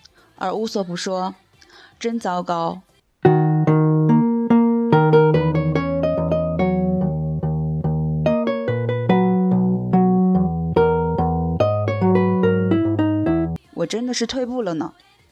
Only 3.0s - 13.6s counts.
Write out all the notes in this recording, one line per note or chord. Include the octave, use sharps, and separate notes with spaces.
D#3 F#4
D#3
A#3
A#3
D#3 A#4
A#4
E2 B4
C#5
C#4 C#5
D#5
E2
D#5
F#3 C#5
D#2
D#2
D#2
A#3 D#5
C#5
A#2 B4
B4
F#3 B4
B1
F#3
E2
E2 A#4
E2
G#2 D#5
C#5
F#3
B4
G#2 A#4
E4
G#2
D#4
E2 E4